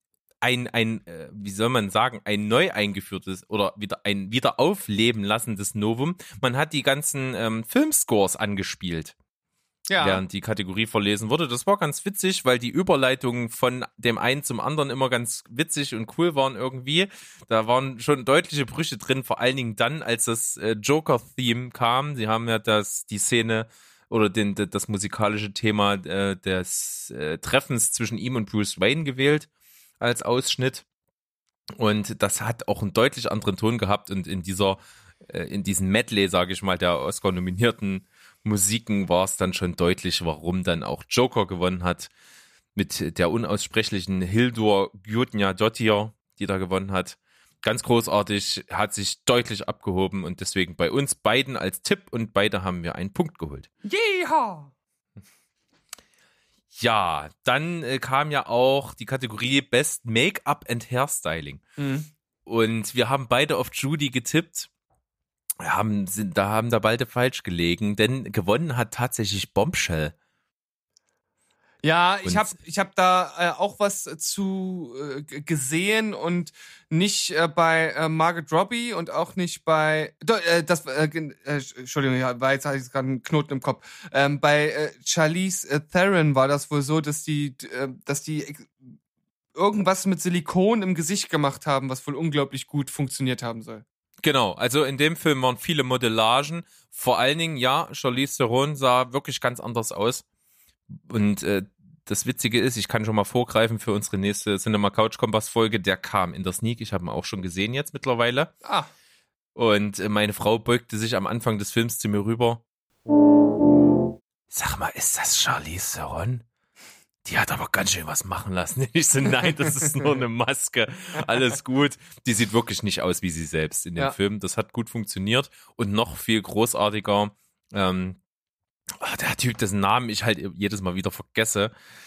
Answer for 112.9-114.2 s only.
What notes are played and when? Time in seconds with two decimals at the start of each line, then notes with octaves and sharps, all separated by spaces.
113.07 A2 E3 G#3 D4
113.56 E2 C3 F3 A3 D4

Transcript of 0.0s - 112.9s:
ein, ein, äh, wie soll man sagen, ein neu eingeführtes oder wieder ein wieder aufleben lassendes Novum. Man hat die ganzen ähm, Filmscores angespielt, Ja. während die Kategorie verlesen wurde. Das war ganz witzig, weil die Überleitungen von dem einen zum anderen immer ganz witzig und cool waren irgendwie. Da waren schon deutliche Brüche drin, vor allen Dingen dann, als das äh, Joker-Theme kam. Sie haben ja das, die Szene oder den, de- das musikalische Thema äh, des äh, Treffens zwischen ihm und Bruce Wayne gewählt als Ausschnitt. Und das hat auch einen deutlich anderen Ton gehabt und in dieser, äh, in diesem Medley, sage ich mal, der Oscar-nominierten Musiken war es dann schon deutlich, warum dann auch Joker gewonnen hat mit der unaussprechlichen Hildur Gyutnia Dottir, die da gewonnen hat. Ganz großartig, hat sich deutlich abgehoben und deswegen bei uns beiden als Tipp und beide haben wir einen Punkt geholt. Yeehaw! Ja, dann äh, kam ja auch die Kategorie Best Make-up and Hairstyling. Mhm. Und wir haben beide auf Judy getippt. Haben, sind, da haben da beide falsch gelegen, denn gewonnen hat tatsächlich Bombshell. Ja, ich habe ich hab da äh, auch was zu äh, gesehen und nicht äh, bei äh, Margaret Robbie und auch nicht bei äh, das äh, äh, Entschuldigung, ja, war jetzt hatte ich gerade einen Knoten im Kopf. Ähm, bei äh, Charlize äh, Theron war das wohl so, dass die äh, dass die irgendwas mit Silikon im Gesicht gemacht haben, was wohl unglaublich gut funktioniert haben soll. Genau, also in dem Film waren viele Modellagen. Vor allen Dingen, ja, Charlize Theron sah wirklich ganz anders aus. Und äh, das Witzige ist, ich kann schon mal vorgreifen für unsere nächste Cinema Couch Kompass Folge. Der kam in der Sneak. Ich habe ihn auch schon gesehen jetzt mittlerweile. Ah, Und äh, meine Frau beugte sich am Anfang des Films zu mir rüber.